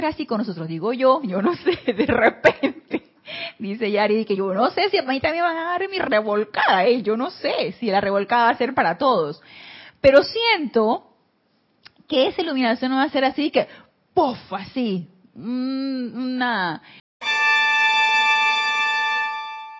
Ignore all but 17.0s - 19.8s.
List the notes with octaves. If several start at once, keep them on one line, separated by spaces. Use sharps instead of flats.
A5 D6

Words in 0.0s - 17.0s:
así con nosotros, digo yo, yo no sé, de repente. Dice Yari que yo no sé si a mí también van a dar mi revolcada, ¿eh? yo no sé si la revolcada va a ser para todos. Pero siento que esa iluminación no va a ser así, que ¡puf! así, una,